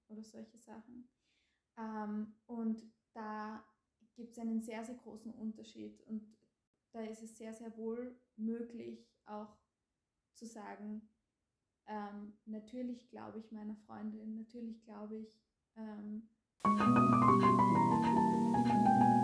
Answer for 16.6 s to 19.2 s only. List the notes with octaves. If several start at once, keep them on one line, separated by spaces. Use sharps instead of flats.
G#3 C#6
D#6
B2
D#6
B2
D6
C6
G3 C#6
C6
G3
B5
E3
A#5
A#3 A5
A#5
G3 A5
A#3
B2 G#5
G#5
G#3
G5
B2
G#5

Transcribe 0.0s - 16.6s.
oder solche Sachen. Ähm, und da gibt es einen sehr, sehr großen Unterschied. Und da ist es sehr, sehr wohl möglich, auch zu sagen, ähm, natürlich glaube ich meiner Freundin, natürlich glaube ich ähm,